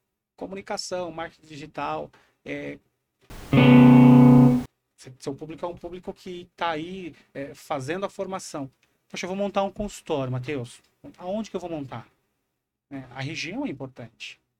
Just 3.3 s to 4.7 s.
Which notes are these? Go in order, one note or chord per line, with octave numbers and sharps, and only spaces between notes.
C#3 B3